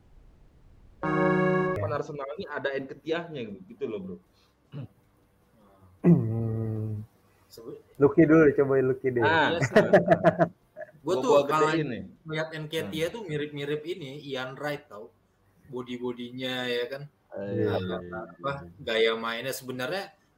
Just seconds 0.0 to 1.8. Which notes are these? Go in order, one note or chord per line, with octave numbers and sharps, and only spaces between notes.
D#3 F#3 C#5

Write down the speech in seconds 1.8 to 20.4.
depan Arsenal ini ada Nketiahnya gitu, gitu loh, Bro. Hmm. Lucky dulu, coba Lucky dulu. Ah. Gue tuh kalau melihat Nketiah hmm. tuh mirip-mirip ini Ian Wright tau body bodinya ya kan uh, apa, gaya mainnya sebenarnya